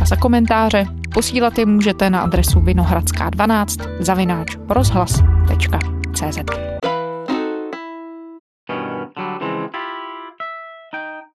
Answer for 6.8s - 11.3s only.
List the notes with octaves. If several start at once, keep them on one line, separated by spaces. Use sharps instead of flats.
E3 B4 F5 B5
C4 D#4 F#4 A4
E4
G2 B2 D#3 E3 B3 C#4
D3 F#3 G3
C#3 E3 F3 G#3 C4
E4 F4 G4
E5
D#4 G5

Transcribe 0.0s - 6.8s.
za komentáře. Posílat je můžete na adresu vinohradská12 zavináč rozhlas.cz